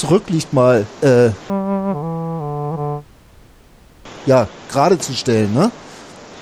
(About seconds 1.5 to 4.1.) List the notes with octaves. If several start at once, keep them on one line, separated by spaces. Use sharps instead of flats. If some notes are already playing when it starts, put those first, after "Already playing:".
Already playing: G3
D3
E3
D3
E3
D3